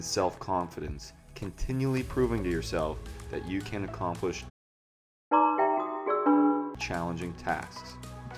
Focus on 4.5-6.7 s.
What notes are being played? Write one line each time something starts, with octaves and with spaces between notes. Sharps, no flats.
D#4 B4 D5 A#5 C6 D6
G4 E5 G5 A#5
F#4 D#6
F#4 G#4 D5 C#6 E6
D4 B4 B5 C#6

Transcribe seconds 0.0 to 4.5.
self confidence, continually proving to yourself that you can accomplish